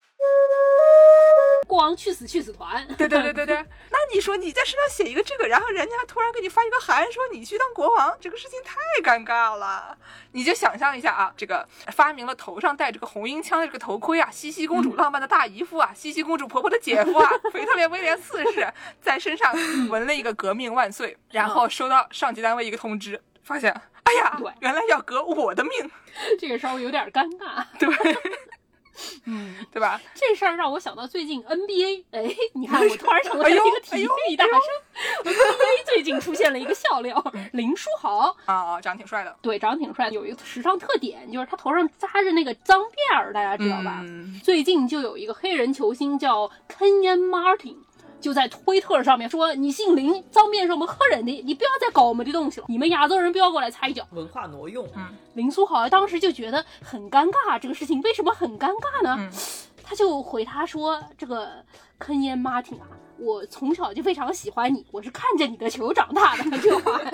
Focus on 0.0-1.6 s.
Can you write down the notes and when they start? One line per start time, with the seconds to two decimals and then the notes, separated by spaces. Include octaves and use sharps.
0.20 C#5
0.49 C#5
0.78 D#5
1.36 C#5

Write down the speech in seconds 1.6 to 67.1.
国王去死去死团。对对对对对，那你说你在身上写一个这个，然后人家突然给你发一个函说你去当国王，这个事情太尴尬了。你就想象一下啊，这个发明了头上戴这个红缨枪的这个头盔啊，茜茜公主浪漫的大姨夫啊，茜茜公主婆婆的姐夫啊， 腓特烈威廉四世在身上纹了一个“革命万岁”，然后收到上级单位一个通知，发现哎呀对，原来要革我的命，这个稍微有点尴尬。对嗯，对吧？这事儿让我想到最近 NBA，哎，你看我突然成了一个体育大神。NBA 最近出现了一个笑料，林书豪。啊啊，长得挺帅的，对，长得挺帅的，有一个时尚特点，就是他头上扎着那个脏辫儿，大家知道吧？嗯最近就有一个黑人球星叫 Kenyon Martin，就在推特上面说：“你姓林，脏辫是我们黑人的，你不要再搞我们的东西了，你们亚洲人不要过来踩脚。文化挪用。嗯林书豪当时就觉得很尴尬，这个事情为什么很尴尬呢？嗯他就回他说：“这个 坑烟 Martin 啊，我从小就非常喜欢你，我是看着你的球长大的。”这话